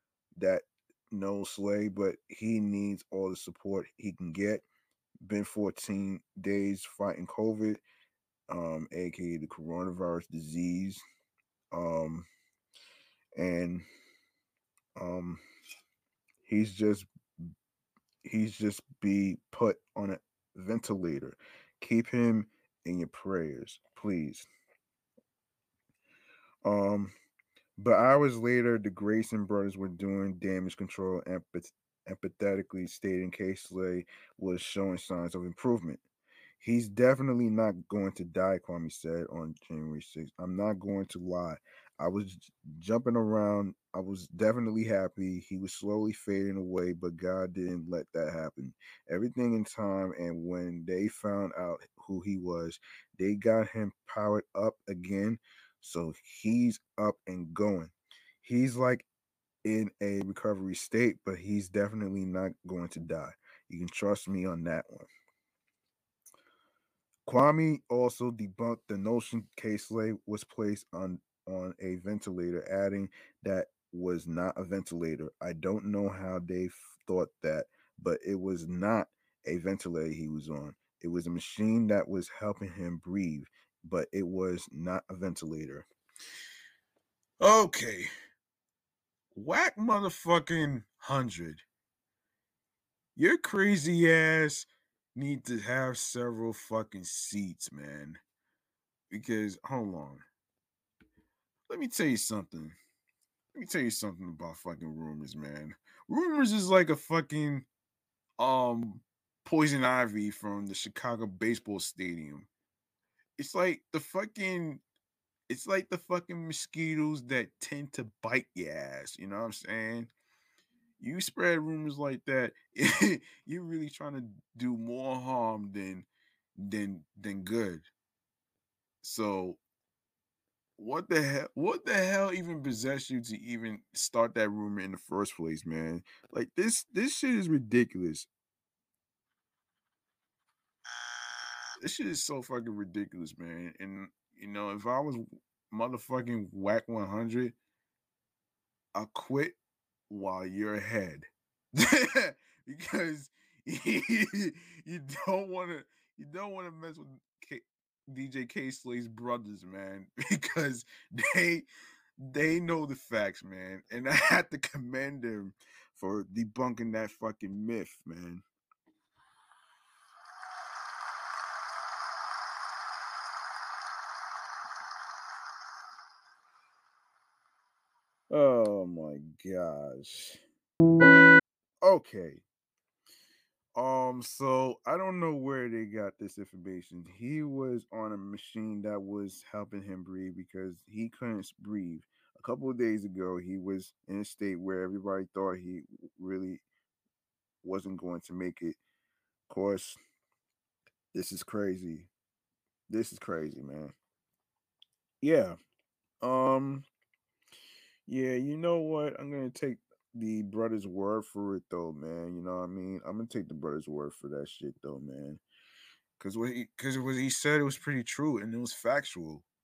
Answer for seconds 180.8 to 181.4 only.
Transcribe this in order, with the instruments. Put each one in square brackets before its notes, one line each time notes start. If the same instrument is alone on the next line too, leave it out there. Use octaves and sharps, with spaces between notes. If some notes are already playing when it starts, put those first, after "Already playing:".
Already playing: [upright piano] E3 E4
[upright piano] C#4 [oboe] B4